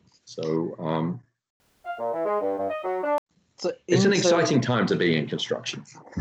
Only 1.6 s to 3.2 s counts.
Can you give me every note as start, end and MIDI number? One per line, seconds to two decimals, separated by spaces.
1.85 1.97 77
1.99 2.11 46
2.13 2.22 52
2.25 2.37 56
2.41 2.55 43
2.57 2.68 43
2.69 2.81 75
2.83 2.97 54
3.03 3.15 62